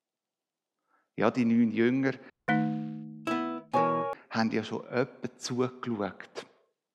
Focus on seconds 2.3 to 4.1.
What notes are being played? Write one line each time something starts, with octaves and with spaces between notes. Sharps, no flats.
D#3 A3 D#4
B3 E4
B2 E3 A#4 C#5 G#5